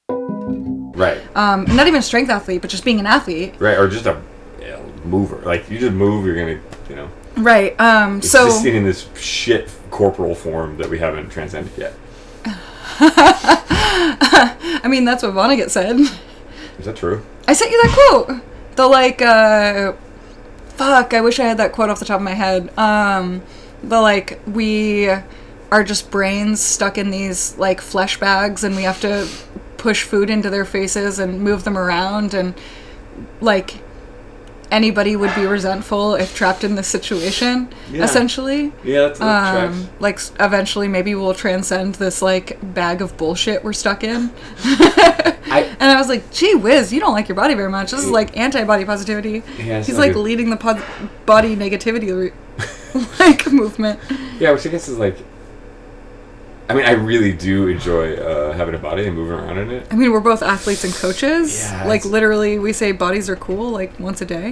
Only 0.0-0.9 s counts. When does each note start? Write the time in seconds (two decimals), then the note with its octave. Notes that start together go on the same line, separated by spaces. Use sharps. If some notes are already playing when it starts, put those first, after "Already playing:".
0.09 C4 B4
0.28 G#3
0.47 C2
0.66 C2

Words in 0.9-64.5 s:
Right. Um, not even a strength athlete, but just being an athlete. Right. Or just a know, mover. Like you just move, you're gonna, you know, Right. Um, so existing in this shit corporal form that we haven't transcended yet. I mean that's what Vonnegut said. Is that true? I sent you that quote. The like, uh, fuck. I wish I had that quote off the top of my head. Um, the like we are just brains stuck in these like flesh bags, and we have to push food into their faces and move them around, and like anybody would be resentful if trapped in this situation. Yeah. Essentially. Yeah, that's that. Um, like eventually, maybe we'll transcend this like bag of bullshit we're stuck in. I- and I was like, "Gee whiz, you don't like your body very much. This is like anti-body positivity." Yeah, He's like good. leading the pod- body negativity re- like movement. Yeah, which I guess is like. I mean, I really do enjoy uh, having a body and moving around in it. I mean, we're both athletes and coaches. Yeah, like literally, we say bodies are cool like once a day.